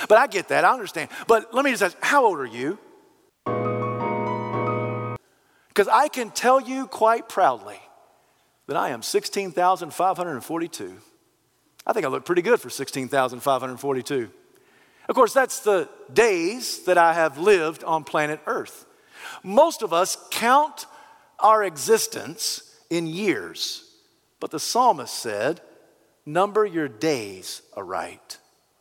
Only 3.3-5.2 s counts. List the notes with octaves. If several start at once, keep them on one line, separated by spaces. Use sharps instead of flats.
A#2 G#3 B3 D#4 C#6
D#6
C#6
A#2 G#3 B3 D#4 A#5
B5
A#2 G#3 B3 D#4 C#6
D#6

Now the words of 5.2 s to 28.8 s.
Because I can tell you quite proudly that I am 16,542. I think I look pretty good for 16,542. Of course, that's the days that I have lived on planet Earth. Most of us count our existence in years, but the psalmist said, Number your days aright.